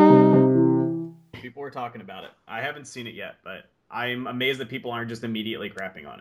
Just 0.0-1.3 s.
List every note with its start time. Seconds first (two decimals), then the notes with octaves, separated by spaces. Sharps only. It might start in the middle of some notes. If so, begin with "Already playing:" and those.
Already playing: G3 D#4
0.10 C3
0.33 C3
0.55 E3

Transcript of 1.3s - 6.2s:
People were talking about it. I haven't seen it yet, but I'm amazed that people aren't just immediately crapping on